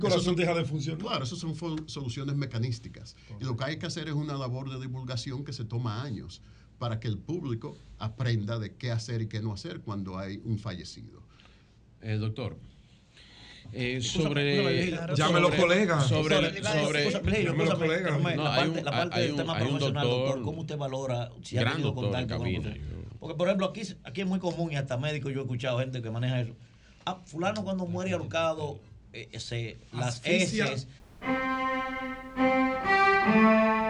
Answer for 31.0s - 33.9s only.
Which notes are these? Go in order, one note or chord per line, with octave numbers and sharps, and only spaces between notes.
C4
C4
G4
A3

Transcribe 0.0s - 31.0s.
corazón deja de funcionar. Claro, esas son soluciones mecanísticas. Y lo que hay que hacer es una labor de divulgación que se toma años para que el público aprenda de qué hacer y qué no hacer cuando hay un fallecido. El doctor, eh, sobre llame los colegas sobre sobre llame los colegas no, la parte, del tema profesional doctor, cómo usted valora si ha tenido contacto con porque por ejemplo aquí aquí es muy común y hasta médicos yo he escuchado gente que maneja eso ah, fulano cuando muere ahorcado eh, se, las heces